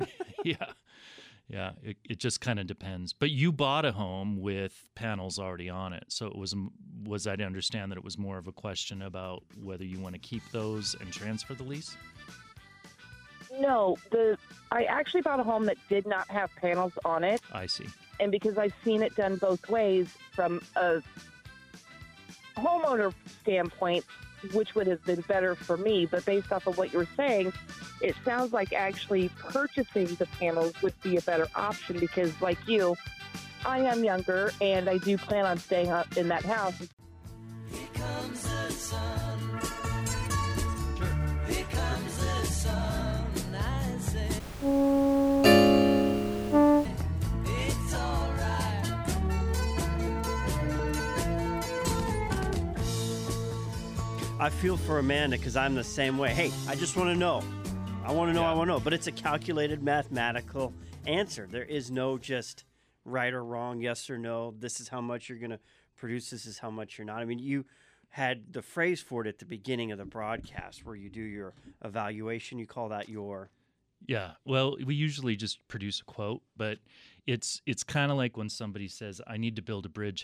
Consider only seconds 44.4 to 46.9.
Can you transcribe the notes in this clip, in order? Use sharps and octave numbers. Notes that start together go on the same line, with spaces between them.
C#4
G#2 F4 D5
D4